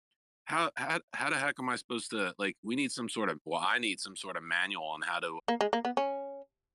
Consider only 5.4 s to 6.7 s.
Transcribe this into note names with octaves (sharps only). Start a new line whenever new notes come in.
A#3
G#3
A#3
B3
C#4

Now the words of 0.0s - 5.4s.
how how how the heck am I supposed to like? We need some sort of well, I need some sort of manual on how to